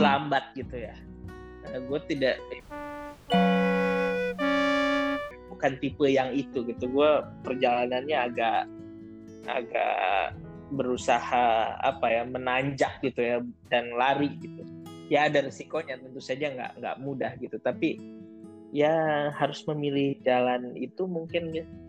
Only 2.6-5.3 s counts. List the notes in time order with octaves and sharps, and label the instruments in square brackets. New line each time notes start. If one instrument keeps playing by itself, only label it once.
[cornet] D4
[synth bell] F#3 F5 F#7 [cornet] C#4 [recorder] B4
[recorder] C#4 [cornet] D5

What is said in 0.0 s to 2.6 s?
lambat gitu ya. Uh, gue tidak